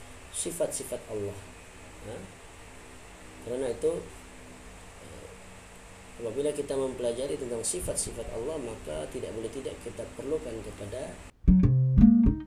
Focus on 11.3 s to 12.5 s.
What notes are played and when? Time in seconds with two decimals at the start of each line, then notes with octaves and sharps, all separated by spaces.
11.48 F#3
11.63 C3
11.98 G#3 A#3
12.26 D#4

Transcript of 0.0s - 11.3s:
sifat-sifat Allah. Ha? Karena itu uh, apabila kita mempelajari tentang sifat-sifat Allah maka tidak boleh tidak kita perlukan kepada